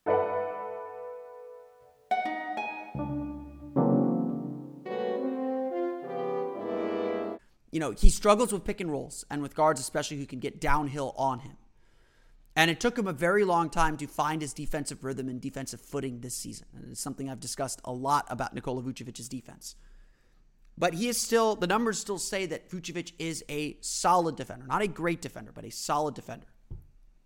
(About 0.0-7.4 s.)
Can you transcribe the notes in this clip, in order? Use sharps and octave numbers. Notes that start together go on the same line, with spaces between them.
A4 B4 D5 E5 F#5
F#5
D#4
G#5
C#2 D4
C#3 E3 F#3 A#3 C4 D4
G3 A3 A#3 C#4 F#4 B4
C4
F4
C#3 F3 B3 G4
G2 G#3 A#3 B3 E4 D5